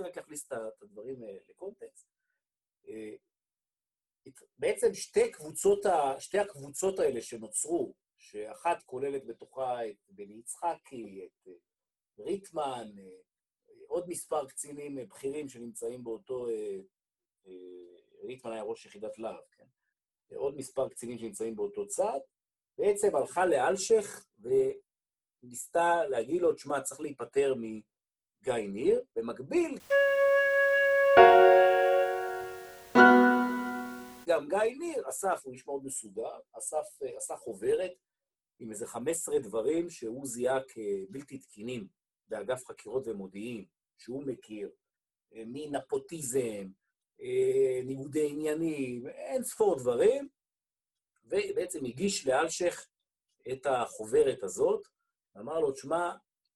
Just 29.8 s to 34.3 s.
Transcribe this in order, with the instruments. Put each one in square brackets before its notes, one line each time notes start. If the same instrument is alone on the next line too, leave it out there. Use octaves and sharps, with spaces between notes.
[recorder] C#5
[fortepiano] F#4 A#4 F5
B3 F#4 F6 F#6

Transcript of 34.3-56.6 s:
גם גיא ניר אסף, הוא איש מאוד מסודר, אסף, אה, עשה חוברת עם איזה 15 דברים שהוא זיהה כבלתי תקינים באגף חקירות ומודיעין, שהוא מכיר, אה, מנפוטיזם, אה, ניגודי עניינים, אין ספור דברים, ובעצם הגיש לאלשיך את החוברת הזאת, ואמר לו, תשמע,